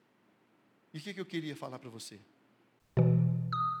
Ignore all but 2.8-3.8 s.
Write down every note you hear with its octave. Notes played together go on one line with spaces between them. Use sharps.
B2 E3
D#6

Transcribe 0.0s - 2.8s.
E o que, que eu queria falar para você?